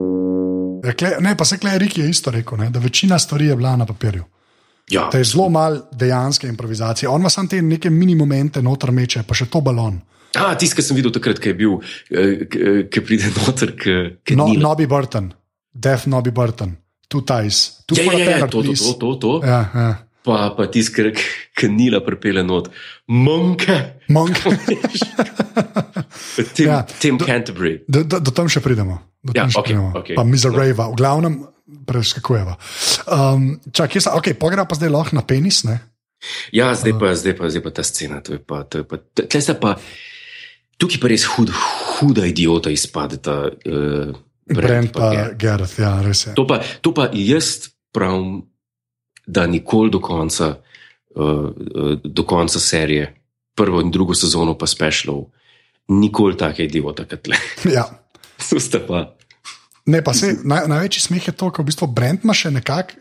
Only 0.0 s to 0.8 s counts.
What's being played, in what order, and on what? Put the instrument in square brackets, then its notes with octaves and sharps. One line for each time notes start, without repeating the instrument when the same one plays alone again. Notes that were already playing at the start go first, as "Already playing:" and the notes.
Already playing: [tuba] F#2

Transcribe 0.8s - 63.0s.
Ja, kle, ne, pa se klej, Rik je isto rekel, ne, da večina stvari je bila na papirju. Ja. Da je zelo malo dejanske improvizacije. On ima samo te neke mini momente, noter meče, pa še to balon. Ah, tisti, ki sem videl takrat, ki je bil, ki pride noter, ki no, ni. Nobby Burton, Def Nobby Burton, Two Ties, Two Ja, ja, ja, Pepper, to, to, to, to, to. Ja, ja. Pa, pa tisti, ki nila pripele not, monke, Monk. Tim, Ja, Tim Canterbury. Do, do, do tam še pridemo. Do Ja, tam še okej, pridemo. okej. Pa Mizereva, v glavnem preskakujeva. Um, čak, jaz, okay, pogreba pa zdaj lahko na penis, ne? Ja, zdaj pa, zdaj pa, zdaj pa ta scena. to je Pa, to je pa, tle sta pa, tukaj pa res hud, huda idiota izpadeta. Uh, Brent pa Gareth, ja, res je. To pa, to pa jaz pravim, da nikoli do konca, uh, uh, do konca serije, prvo in drugo sezono pa specialov, nikoli take idiota kot le. Ja. To sta pa. Ne, pa se, naj, največji smeh je to, ko v bistvu Brent ima še nekako,